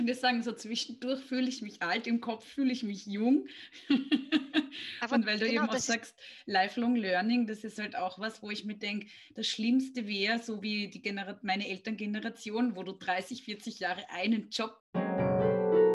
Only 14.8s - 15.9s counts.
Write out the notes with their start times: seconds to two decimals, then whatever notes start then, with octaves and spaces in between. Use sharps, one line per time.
14.94 F#3 G#3 A#3 C4 C#4
15.18 F#1 B2 D7
15.39 G4 A4 B4 C5
15.72 E4 F#4 A4 A#4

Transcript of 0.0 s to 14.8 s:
dir sagen, so zwischendurch fühle ich mich alt, im Kopf fühle ich mich jung. Aber und weil du genau, eben auch sagst, Lifelong Learning, das ist halt auch was, wo ich mir denke, das Schlimmste wäre, so wie die Genera meine Elterngeneration, wo du 30, 40 Jahre einen Job